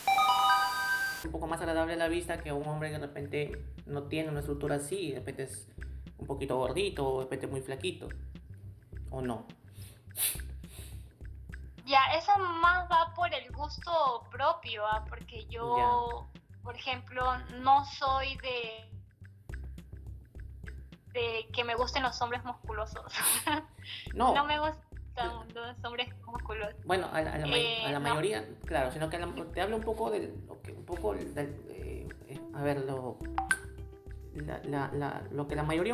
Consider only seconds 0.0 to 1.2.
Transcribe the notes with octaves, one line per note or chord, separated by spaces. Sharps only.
G5
D#6
B5
D#6
G6